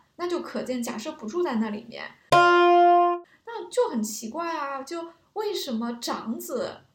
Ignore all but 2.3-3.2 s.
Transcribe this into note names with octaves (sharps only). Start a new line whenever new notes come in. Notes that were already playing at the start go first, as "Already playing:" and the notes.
F4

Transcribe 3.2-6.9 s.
那就很奇怪啊，就为什么长子？